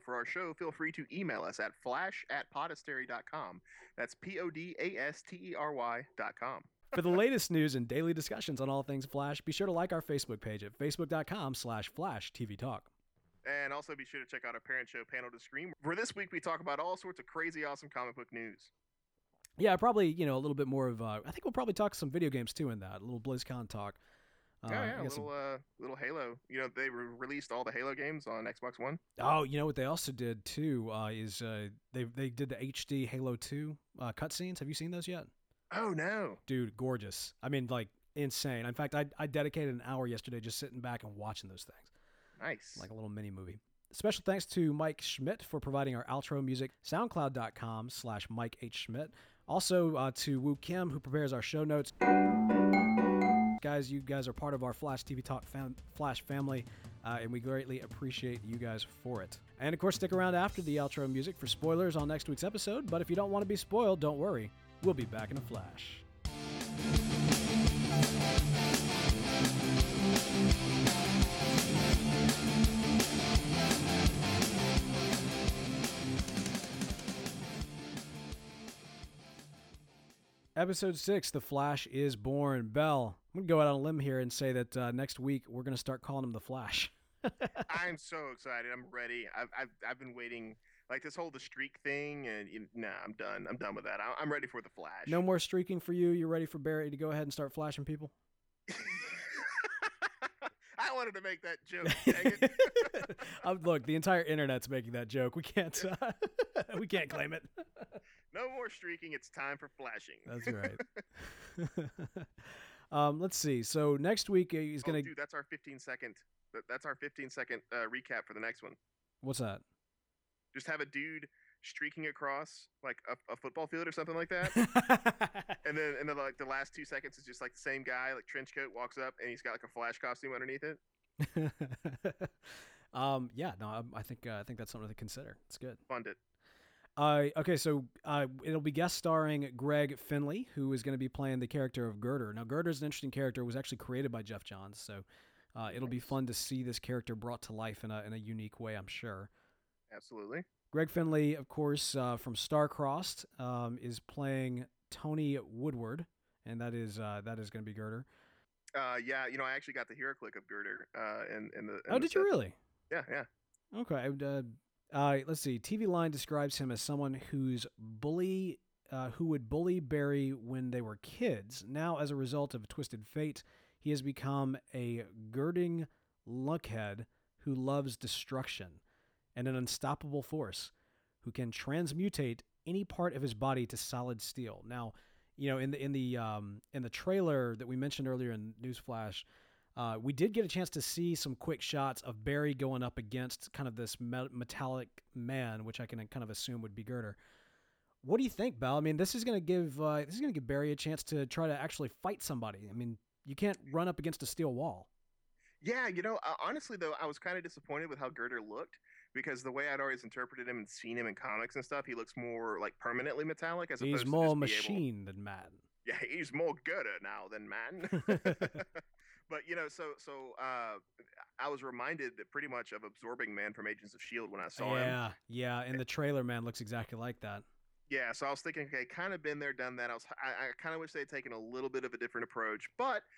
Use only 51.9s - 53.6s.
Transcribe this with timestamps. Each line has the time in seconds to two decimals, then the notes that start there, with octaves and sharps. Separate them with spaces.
52.01 G3 D4 F#4 B4 F#5
52.25 A2
52.49 G3 D4 F#4 B4
52.73 A2 G5
52.97 G3 D4 F#4 B4
53.21 A2 F#5